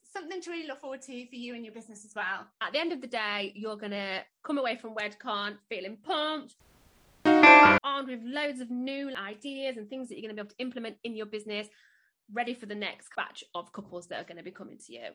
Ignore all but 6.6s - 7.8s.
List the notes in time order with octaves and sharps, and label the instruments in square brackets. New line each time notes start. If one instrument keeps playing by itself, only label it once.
[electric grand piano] D#4 F#4 F5
[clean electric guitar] D4 [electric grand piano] E4 C5
[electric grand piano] G2 F6